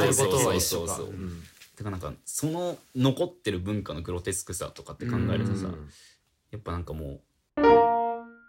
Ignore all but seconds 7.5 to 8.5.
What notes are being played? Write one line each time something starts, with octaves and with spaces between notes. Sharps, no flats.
D4
A#4
A#3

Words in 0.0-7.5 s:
は一緒かそうそう。そうそううん。てかなんかその残ってる文化のグロテスクさとかって考えるとさ、うん。やっぱなんかもう